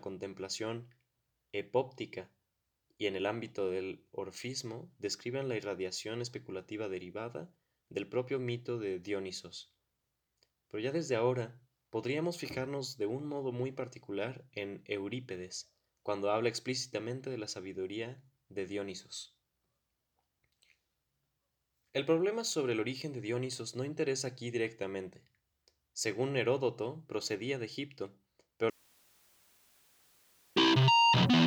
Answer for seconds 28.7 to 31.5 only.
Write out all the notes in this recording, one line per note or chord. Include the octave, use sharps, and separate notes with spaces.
E4 G4
C3
A#5
B1 F2
E3 B3